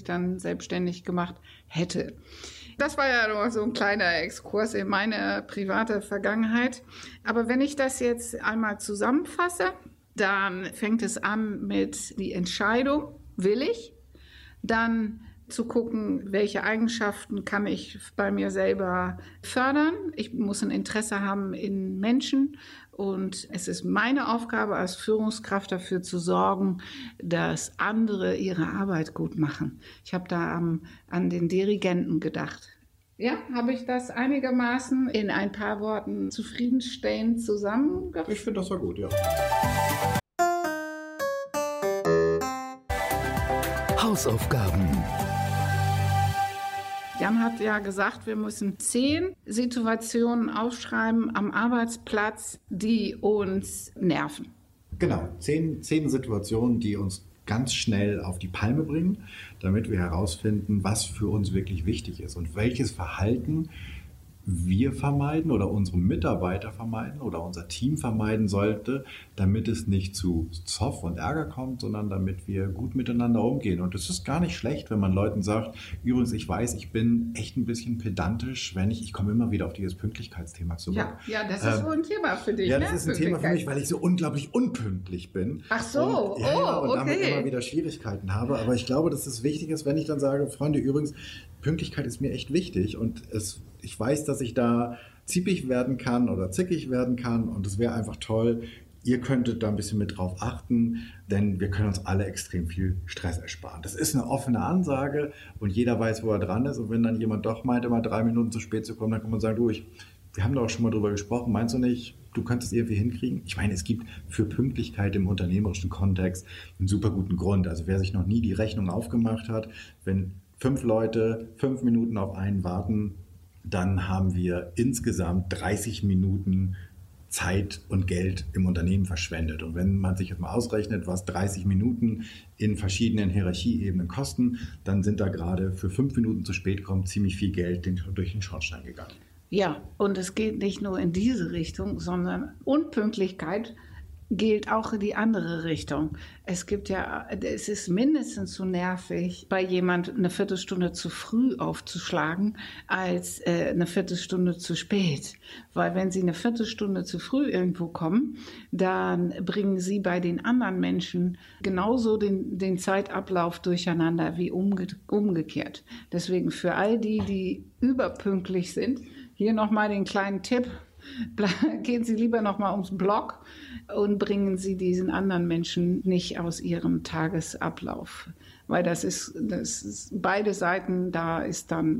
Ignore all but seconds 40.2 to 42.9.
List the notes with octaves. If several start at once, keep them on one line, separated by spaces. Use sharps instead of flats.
F4
D#4
C#5
D4
G3
E2
C4